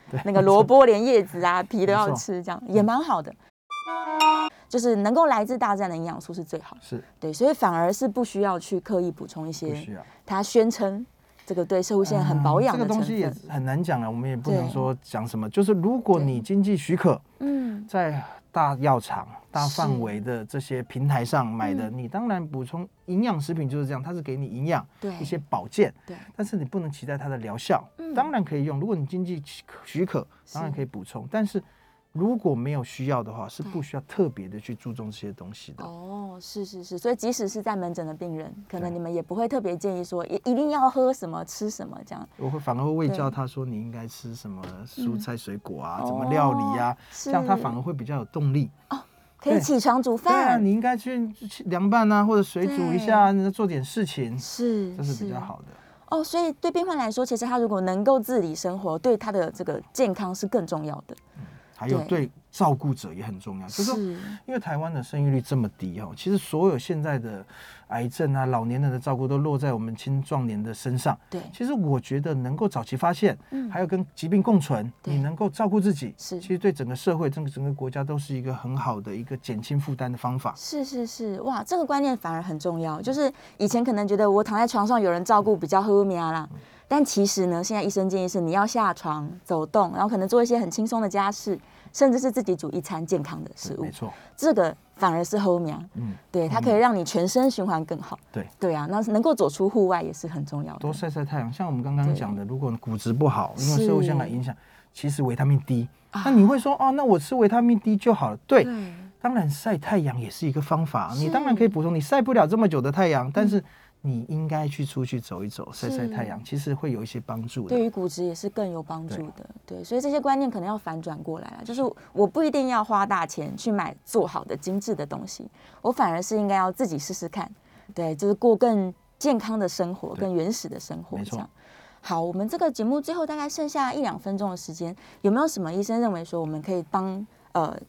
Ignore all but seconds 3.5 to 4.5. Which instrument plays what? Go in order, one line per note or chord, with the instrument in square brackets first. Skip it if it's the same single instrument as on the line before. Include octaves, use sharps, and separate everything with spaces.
[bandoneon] D6
E4 F#5
D#4
[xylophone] A#5 D#6 D#7
[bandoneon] F#5 C#6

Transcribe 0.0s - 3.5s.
那个萝卜，连叶子啊皮都要吃， 这样也蛮好的。